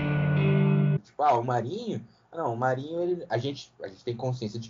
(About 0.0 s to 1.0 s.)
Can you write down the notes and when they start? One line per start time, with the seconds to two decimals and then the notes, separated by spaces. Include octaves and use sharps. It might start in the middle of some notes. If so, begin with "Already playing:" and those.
Already playing: F#2 D3 D4
0.37 E3 G3